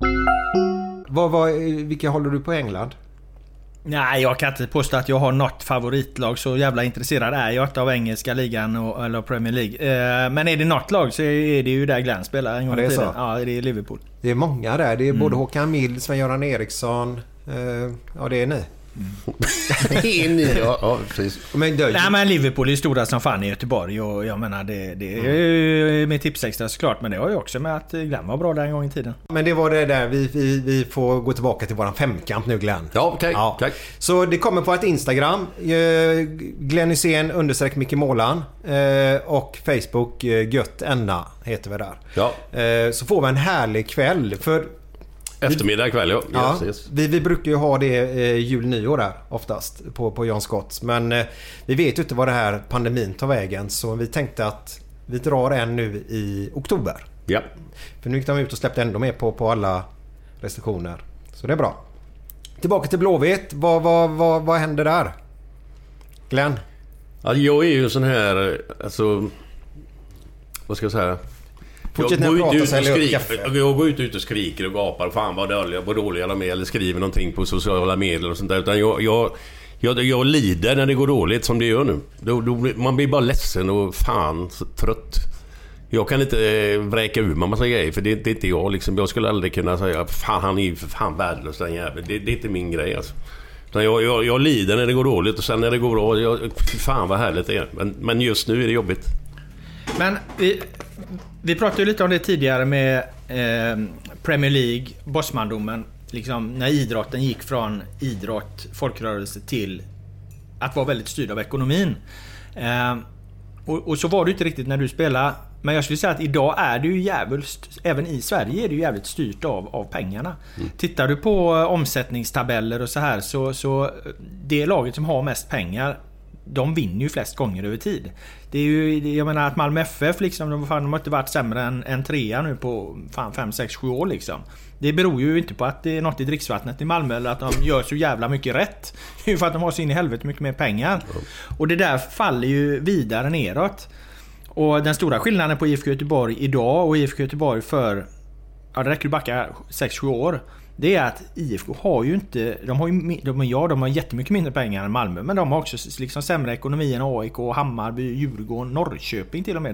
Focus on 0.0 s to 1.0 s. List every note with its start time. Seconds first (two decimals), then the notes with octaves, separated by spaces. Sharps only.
0.01 G1 C4 F#4 E6 F#6 C7
0.27 F5 F#5 E6 F6
0.54 G3 F#4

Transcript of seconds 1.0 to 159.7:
Vad, vad, vilka håller du på England? Nej, jag kan inte påstå att jag har något favoritlag. Så jävla intresserad är jag inte av engelska ligan och, eller Premier League. Eh, men är det något lag så är det ju där Glenn spelar en gång Ja, det är tiden. så. Ja, det är Liverpool. Det är många där. Det är Mm. både Håkan Mild, Sven-Göran Eriksson. Eh, ja, det är ni. Är ni, ja, ja precis. Men det, Nej men Liverpool är ju stora som fan i Göteborg och jag menar det, det är ju med tipsextra såklart. Men det har ju också med att Glenn var bra där en gång i tiden. men det var det där. Vi, vi, vi får gå tillbaka till våran femkamp nu Glenn. Ja, okej. Ja. Tack. Så det kommer på ett Instagram. Eh, Glenn Hysén understreck Micke Målan. Eh, och Facebook eh, Gött Enna heter vi där. Ja. Så får vi en härlig kväll. För Eftermiddag kväll, ja. Ja, vi, vi brukar ju ha det eh, jul nyår där oftast på, på John Scotts. Men eh, vi vet ju inte vad det här pandemin tar vägen så vi tänkte att vi drar en nu i oktober. Ja. För nu gick de ut och släppte ändå mer på, på alla restriktioner. Så det är bra. Tillbaka till Blåvitt. Vad, vad, vad, vad händer där? Glenn? Ja, jag är ju en sån här, alltså... Vad ska jag säga? Fortsätt jag går prata ut och skriker, jag går inte ut och skriker och gapar. Fan vad dåliga, vad dåliga de är. Eller skriver någonting på sociala medier och sånt där. Utan jag, jag, jag, jag lider när det går dåligt som det gör nu. Då, då, man blir bara ledsen och fan trött. Jag kan inte eh, vräka ur mig massa grejer för det, det är inte jag liksom. Jag skulle aldrig kunna säga fan han är ju för fan värdelös den jäveln. Det, det är inte min grej alltså. Utan jag, jag, jag lider när det går dåligt och sen när det går bra, jag, fan vad härligt det är. Men, men just nu är det jobbigt. Men vi, vi pratade lite om det tidigare med eh, Premier League, Bosmandomen. Liksom när idrotten gick från idrott, folkrörelse till att vara väldigt styrd av ekonomin. Eh, och, och så var det inte riktigt när du spelade. Men jag skulle säga att idag är det ju jävligt, även i Sverige är det ju jävligt styrt av, av pengarna. Tittar du på eh, omsättningstabeller och så här så, så eh, det laget som har mest pengar de vinner ju flest gånger över tid. Det är ju, jag menar att Malmö FF liksom, de, fan, de har inte varit sämre än, än trea nu på fan 5, 6, 7 år liksom. Det beror ju inte på att det är något i dricksvattnet i Malmö eller att de gör så jävla mycket rätt. Det är ju för att de har så in i helvete mycket mer pengar. Och det där faller ju vidare neråt. Och den stora skillnaden på IFK Göteborg idag och IFK Göteborg för... Ja, det räcker att backa 6-7 år. Det är att IFK har ju inte... De har ju... De, ja, de har jättemycket mindre pengar än Malmö. Men de har också liksom sämre ekonomi än AIK, Hammarby, Djurgården, Norrköping till och med.